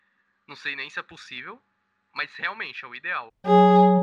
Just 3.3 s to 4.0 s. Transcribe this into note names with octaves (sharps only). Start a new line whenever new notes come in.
F#3 G#4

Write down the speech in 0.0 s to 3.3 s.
Não sei nem se é possível, mas realmente é o ideal.